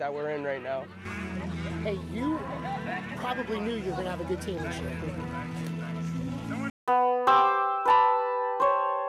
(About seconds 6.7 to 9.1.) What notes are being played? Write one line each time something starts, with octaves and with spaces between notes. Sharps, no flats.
B3
G4 C5 D6 E6
B4 A5 B5
C5 C#5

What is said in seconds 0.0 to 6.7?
that we're in right now. Hey, you probably knew you were going to have a good team this year.